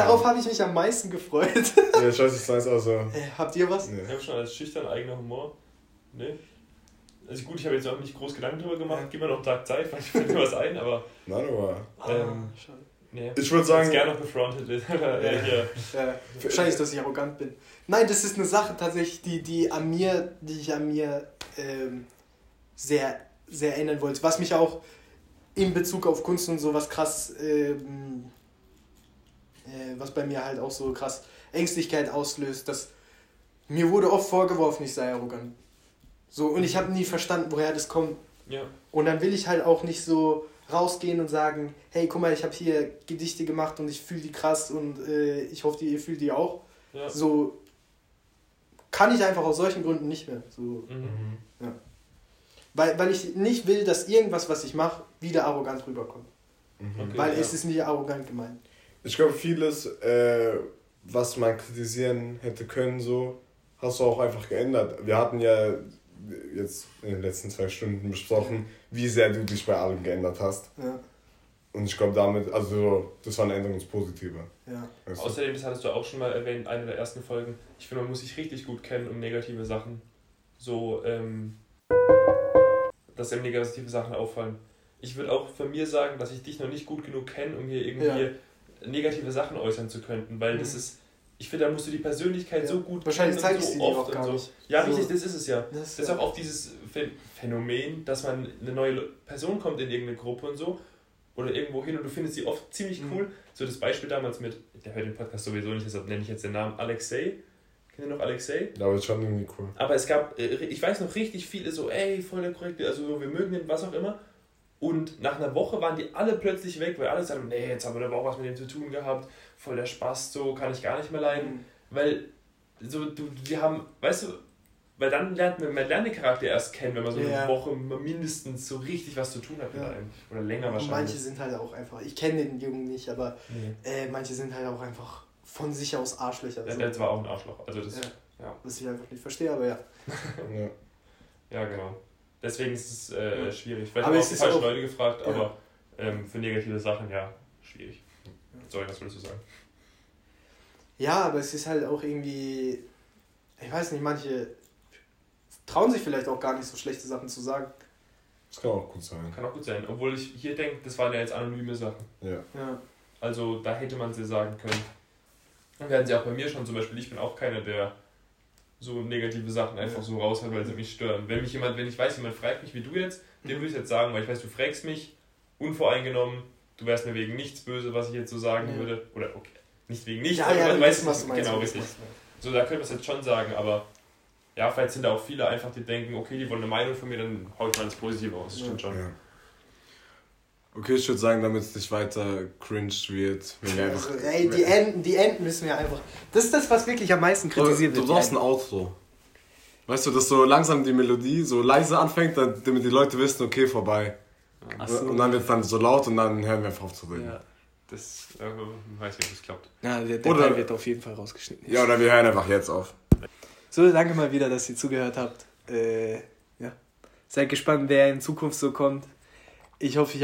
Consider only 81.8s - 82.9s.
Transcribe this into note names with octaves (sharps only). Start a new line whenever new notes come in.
B4
C5
C#5
C5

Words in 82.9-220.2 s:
dass einem negative Sachen auffallen. Ich würde auch von mir sagen, dass ich dich noch nicht gut genug kenne, um hier irgendwie Ja. negative Sachen äußern zu können, weil das Mhm. ist, ich finde, da musst du die Persönlichkeit Ja. so gut Wahrscheinlich kennen zeige ich so sie oft auch und gar so. nicht. Ja, So. richtig, das ist es ja. Das, Das ist auch oft dieses Phän- Phänomen, dass man eine neue Person kommt in irgendeine Gruppe und so oder irgendwo hin und du findest sie oft ziemlich Mhm. cool. So das Beispiel damals mit, der hört den Podcast sowieso nicht, deshalb nenne ich jetzt den Namen Alexei. Kennt ihr noch Alexei? Ja, aber ist schon irgendwie cool. Aber es gab, äh, ich weiß noch richtig viele so, ey, voll der korrekte, also wir mögen den, was auch immer. Und nach einer Woche waren die alle plötzlich weg, weil alle sagen, nee, jetzt haben wir aber auch was mit dem zu tun gehabt, voll der Spaß, so kann ich gar nicht mehr leiden. Mhm. Weil so, du, wir haben, weißt du, weil dann lernt man, man lernt den Charakter erst kennen, wenn man so Ja. eine Woche mindestens so richtig was zu tun hat mit Ja. einem. Oder länger Und wahrscheinlich. manche sind halt auch einfach, ich kenne den Jungen nicht, aber Nee. äh, manche sind halt auch einfach von sich aus Arschlöcher. Der, So. der war auch ein Arschloch. Also das, Ja. ja. Was ich einfach nicht verstehe, aber ja. Ja. Ja, genau. Deswegen ist es äh, Ja. schwierig. Vielleicht Aber auch die ist falschen auch- Leute gefragt, Ja. aber ähm, für negative Sachen, ja, schwierig. Sorry, was würdest du sagen? Ja, aber es ist halt auch irgendwie, ich weiß nicht, manche trauen sich vielleicht auch gar nicht so schlechte Sachen zu sagen. Das kann auch gut sein. Kann auch gut sein. Obwohl ich hier denke, das waren ja jetzt anonyme Sachen. Ja. Ja. Also da hätte man sie sagen können. Und werden sie auch bei mir schon zum Beispiel, ich bin auch keiner, der so negative Sachen einfach so raushaut, weil sie mich stören. Wenn mich jemand, wenn ich weiß, jemand fragt mich wie du jetzt, dem würde ich jetzt sagen, weil ich weiß, du fragst mich unvoreingenommen, du wärst mir wegen nichts böse, was ich jetzt so sagen Ja. würde. Oder okay, nicht wegen nichts, Ja, aber ja, weißt, wissen, was du meinst. Genau, richtig. So, da können wir es jetzt schon sagen, aber ja, vielleicht sind da auch viele einfach, die denken, okay, die wollen eine Meinung von mir, dann hau ich mal das Positive aus. Das stimmt schon. Okay, ich würde sagen, damit es nicht weiter cringe wird, wenn wir einfach. Ey, die Enden, die Enden müssen wir einfach. Das ist das, was wirklich am meisten kritisiert du wird. brauchst die ein Outro. Weißt du, dass so langsam die Melodie so leise anfängt, damit die Leute wissen, okay, vorbei. Ach so. Und dann wird es dann so laut und dann hören wir einfach auf zu reden. Ja, Das äh, weiß nicht, ob das klappt. ja der, der Oder- Teil wird auf jeden Fall rausgeschnitten. Ja, oder wir hören einfach jetzt auf. So, danke mal wieder, dass ihr zugehört habt. Äh, ja. Seid gespannt, wer in Zukunft so kommt. Ich hoffe, ich